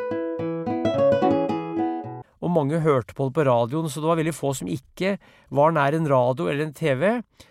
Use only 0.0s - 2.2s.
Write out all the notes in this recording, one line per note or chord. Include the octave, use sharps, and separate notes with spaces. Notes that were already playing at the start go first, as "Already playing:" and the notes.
Already playing: B4
E4
E3
B3 E4
E5
C#3 C#5
B4
E3 C#4 F#4
G#4
E3 G#4
B3 E4
B2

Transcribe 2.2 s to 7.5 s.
Og mange hørte på det på radioen, så det var veldig få som ikke var nær en radio eller en TV.